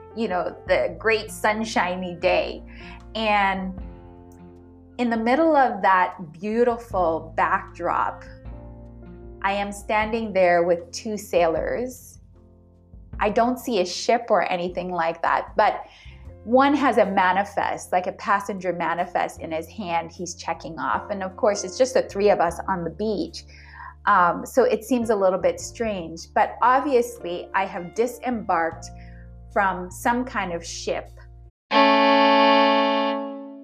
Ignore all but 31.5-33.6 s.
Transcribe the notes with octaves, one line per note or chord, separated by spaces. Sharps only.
A3 C#4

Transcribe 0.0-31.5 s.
you know, the great sunshiny day. And in the middle of that beautiful backdrop, I am standing there with two sailors. I don't see a ship or anything like that, but one has a manifest, like a passenger manifest in his hand, he's checking off. And of course, it's just the three of us on the beach. Um, so it seems a little bit strange. But obviously, I have disembarked from some kind of ship